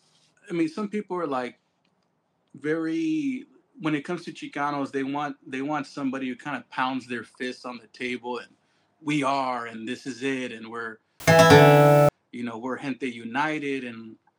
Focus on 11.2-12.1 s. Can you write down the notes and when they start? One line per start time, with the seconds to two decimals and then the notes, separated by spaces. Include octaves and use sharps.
11.27 E3
11.39 E4
11.50 D3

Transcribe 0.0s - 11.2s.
I mean, some people are like very when it comes to Chicanos, they want they want somebody who kind of pounds their fists on the table and we are and this is it and we're